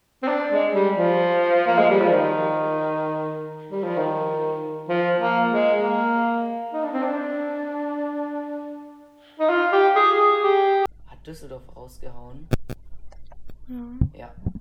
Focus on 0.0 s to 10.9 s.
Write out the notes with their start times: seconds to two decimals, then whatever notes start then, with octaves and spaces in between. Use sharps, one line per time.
0.23 C4
0.28 D4
0.51 G#3
0.74 G3
0.97 F3
1.67 A#3
1.78 G#3
1.90 G3
2.01 F3
2.12 D#3
3.71 G3
3.84 F3
3.97 D#3
4.89 F3
5.20 A#3
5.51 G#3
5.81 A#3
6.73 D#4
6.83 D4
6.93 C4
7.03 D4
9.40 D#4
9.49 F4
9.72 G4
9.96 G#4
10.19 G#4
10.42 G4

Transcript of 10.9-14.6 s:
hat Düsseldorf rausgehauen. Ja. Ja.